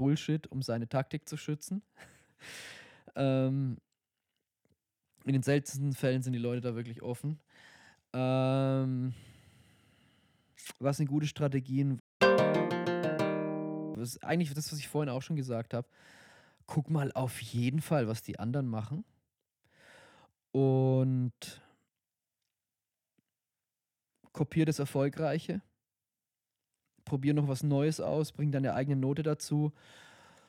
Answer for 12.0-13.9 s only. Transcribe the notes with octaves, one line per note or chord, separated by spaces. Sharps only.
G3 A#3 G4 C5 F5 C6 G6
D#3 G3
F3
F3
F3
D#3
D#3 G3